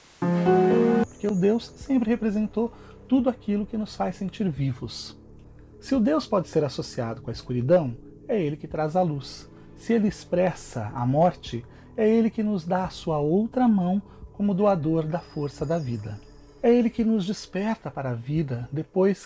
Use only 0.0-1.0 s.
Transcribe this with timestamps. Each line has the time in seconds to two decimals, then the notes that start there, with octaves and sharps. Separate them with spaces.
0.21 F3 G#3
0.46 F#4
0.70 A#3